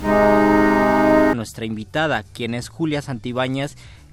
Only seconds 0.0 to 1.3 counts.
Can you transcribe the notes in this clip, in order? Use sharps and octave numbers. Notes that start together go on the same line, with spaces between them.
C3 G#3 D#4